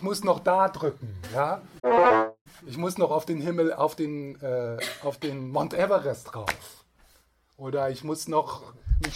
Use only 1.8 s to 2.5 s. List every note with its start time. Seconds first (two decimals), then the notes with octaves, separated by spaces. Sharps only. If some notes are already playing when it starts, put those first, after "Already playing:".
1.84 B2
1.91 A#3
1.97 F3
2.03 B3
2.10 A2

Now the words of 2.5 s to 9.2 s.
Ich muss noch auf den Himmel, auf den, äh, auf den Mount Everest drauf. Oder ich muss noch mich